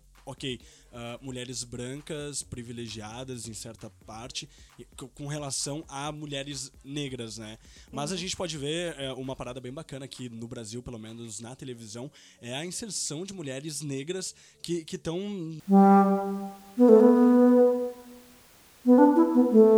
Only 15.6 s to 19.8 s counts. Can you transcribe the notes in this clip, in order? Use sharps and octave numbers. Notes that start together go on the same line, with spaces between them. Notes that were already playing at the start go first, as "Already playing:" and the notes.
G3
B3
A3
B3
B3
D4
E4
B3
A3